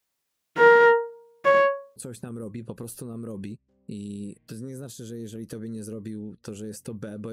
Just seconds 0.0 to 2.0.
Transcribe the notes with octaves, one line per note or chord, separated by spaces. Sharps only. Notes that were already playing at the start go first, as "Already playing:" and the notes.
A#4
C#5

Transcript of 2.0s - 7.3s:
coś nam robi, po prostu nam robi. I to nie znaczy, że jeżeli tobie nie zrobił, to że jest to B, bo